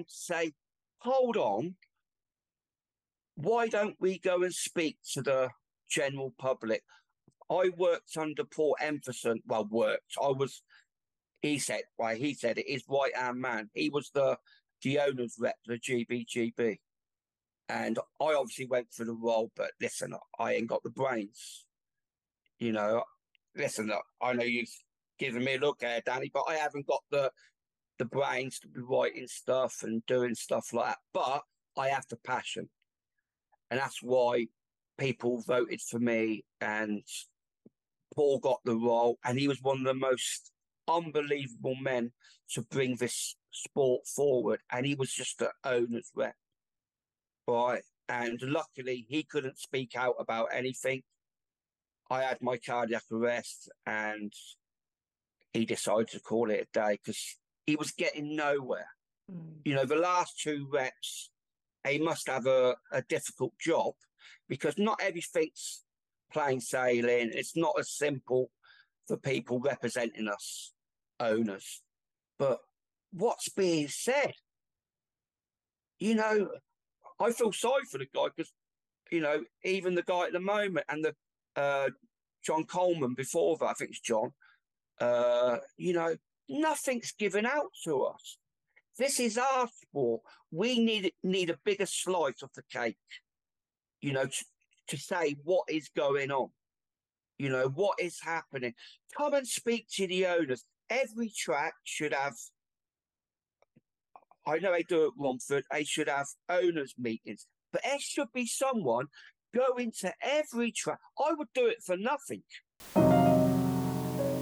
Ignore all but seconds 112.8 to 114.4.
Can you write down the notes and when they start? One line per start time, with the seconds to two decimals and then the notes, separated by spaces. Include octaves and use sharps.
112.96 F2 C3 D#3 F#3 D#5
113.11 F5
113.26 D#5
114.19 C#5